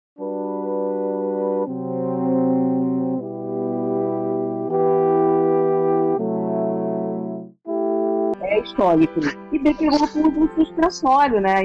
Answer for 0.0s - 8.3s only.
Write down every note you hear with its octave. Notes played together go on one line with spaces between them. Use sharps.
G3 D4 F#4 B4
C3 F#3 C4
B2 G3 B3 E4 G4
E3 B3 E4 G4 B4
C3 F#3 A3 E4
A3 E4 G4